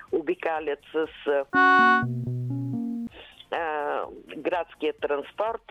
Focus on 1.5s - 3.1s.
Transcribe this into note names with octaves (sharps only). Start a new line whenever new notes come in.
C#4 F#4
A#3
B2
B2
C#4
A#3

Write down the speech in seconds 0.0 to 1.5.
обикалят с